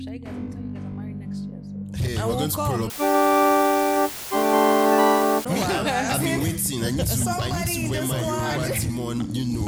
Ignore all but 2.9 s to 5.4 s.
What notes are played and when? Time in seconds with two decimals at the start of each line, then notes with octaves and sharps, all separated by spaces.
2.99 D4 G4 D6
3.14 D6
4.31 A3 D4 G4 C6
4.43 D6
4.53 C6
4.92 A5
4.98 B5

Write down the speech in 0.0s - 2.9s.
Should I guys? I'm telling you guys, I'm married next year. So. Hey, I we're won't going to pull up.